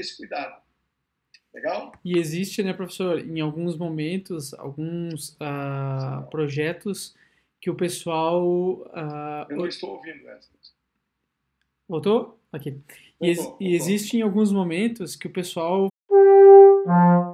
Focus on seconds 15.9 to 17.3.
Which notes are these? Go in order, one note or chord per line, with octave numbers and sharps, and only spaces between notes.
G4
F3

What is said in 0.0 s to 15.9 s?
esse cuidado. Legal? E existe, né, professor, em alguns momentos, alguns uh, projetos que o pessoal. Uh, eu não estou ouvindo, Wesley. Voltou? Aqui. E, ex e existe em alguns momentos que o pessoal